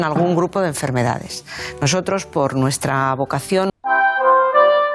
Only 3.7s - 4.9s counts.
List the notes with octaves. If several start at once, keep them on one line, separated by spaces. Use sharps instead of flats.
C4 E4 G4 G5
B3 F4 C5
G3 B3 F4 D5